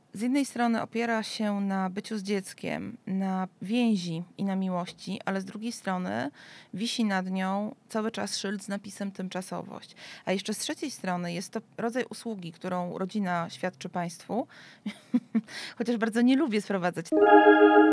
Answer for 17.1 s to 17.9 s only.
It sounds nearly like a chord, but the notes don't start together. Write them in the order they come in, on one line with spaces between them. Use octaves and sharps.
D#4 G#4 F5 G#5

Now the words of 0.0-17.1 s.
z jednej strony opiera się na byciu z dzieckiem, na więzi i na miłości, ale z drugiej strony wisi nad nią cały czas szyld z napisem tymczasowość. A jeszcze z trzeciej strony jest to rodzaj usługi, którą rodzina świadczy państwu, chociaż bardzo nie lubię sprowadzać